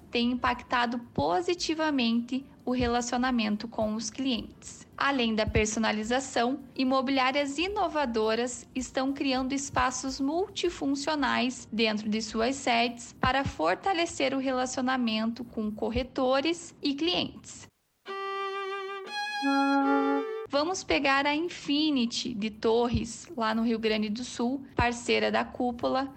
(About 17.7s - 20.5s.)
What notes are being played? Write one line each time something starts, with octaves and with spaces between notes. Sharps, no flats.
G4
G#5
C#4
G4 A4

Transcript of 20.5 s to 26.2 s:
Vamos pegar a Infinity de Torres, lá no Rio Grande do Sul, parceira da Cúpula,